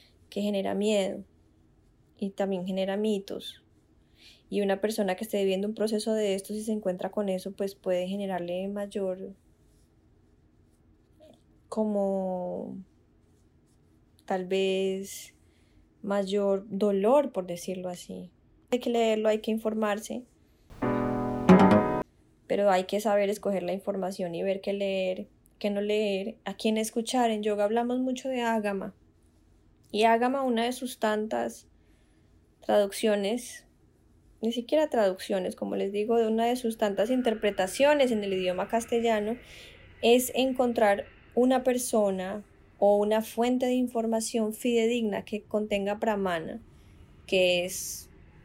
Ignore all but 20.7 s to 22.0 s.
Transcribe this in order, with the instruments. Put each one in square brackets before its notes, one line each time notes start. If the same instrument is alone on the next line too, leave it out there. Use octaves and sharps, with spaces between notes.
[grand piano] B2 G#3 B3 D4
[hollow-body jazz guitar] F#2 [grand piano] D3 F#3 B3 D#4 G#4
[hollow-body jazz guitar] G2
G#2